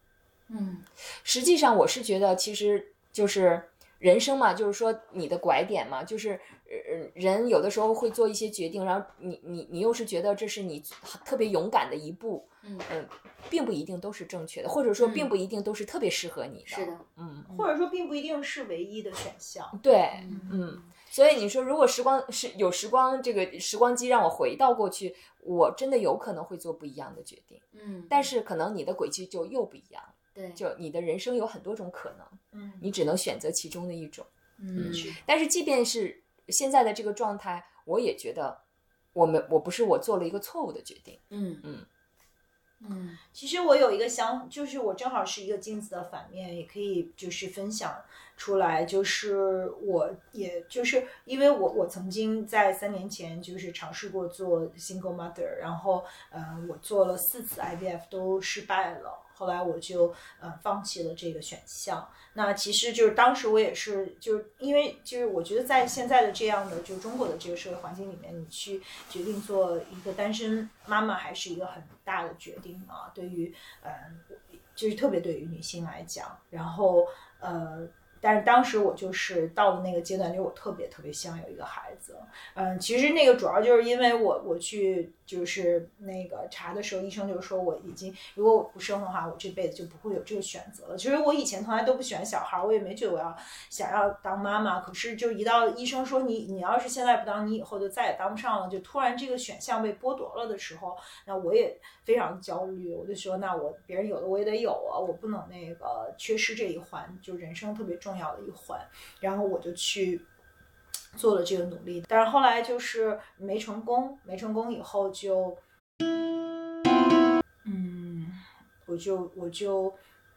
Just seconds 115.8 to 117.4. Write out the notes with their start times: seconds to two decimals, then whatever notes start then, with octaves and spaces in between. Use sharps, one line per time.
116.00 E4
116.85 B3 C4 E4 F4
117.10 E4 C#5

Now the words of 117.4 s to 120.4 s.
嗯，我就我就